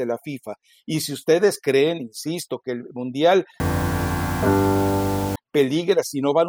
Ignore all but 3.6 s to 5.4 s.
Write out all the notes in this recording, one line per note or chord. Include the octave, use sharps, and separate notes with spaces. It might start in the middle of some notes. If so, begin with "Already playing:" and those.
Already playing: G1 F2 D3
G2 G3 D4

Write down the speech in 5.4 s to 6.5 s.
peligra si no van